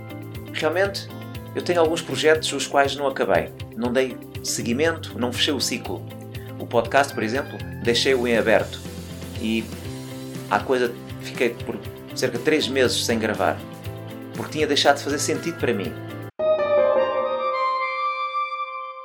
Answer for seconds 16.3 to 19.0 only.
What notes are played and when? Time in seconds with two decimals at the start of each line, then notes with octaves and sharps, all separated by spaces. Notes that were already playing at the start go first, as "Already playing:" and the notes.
16.39 D#5 D#6
16.58 D5
16.68 D6
16.78 C5
16.90 A5
16.96 C5 A#5
17.10 D6
17.24 D#6
17.38 D6
17.52 C6
17.80 D6
18.58 D6
18.66 C6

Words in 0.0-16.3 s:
Realmente, eu tenho alguns projetos os quais não acabei. Não dei seguimento, não fechei o ciclo. O podcast, por exemplo, deixei-o em aberto. E a coisa, fiquei por cerca de 3 meses sem gravar. Porque tinha deixado de fazer sentido para mim.